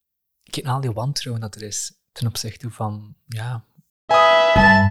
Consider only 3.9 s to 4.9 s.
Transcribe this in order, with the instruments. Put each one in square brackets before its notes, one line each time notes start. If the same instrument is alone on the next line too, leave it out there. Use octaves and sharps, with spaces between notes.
[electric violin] B4 E5 [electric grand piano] G#5 D#6
[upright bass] G2 [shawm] A5